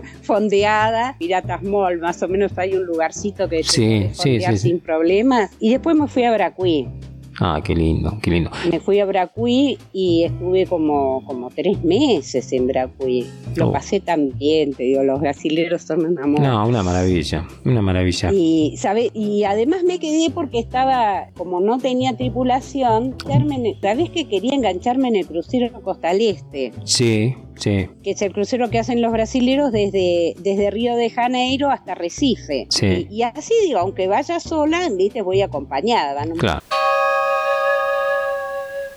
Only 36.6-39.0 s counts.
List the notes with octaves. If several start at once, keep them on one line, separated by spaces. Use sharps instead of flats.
C#5 D#5 G5 C#6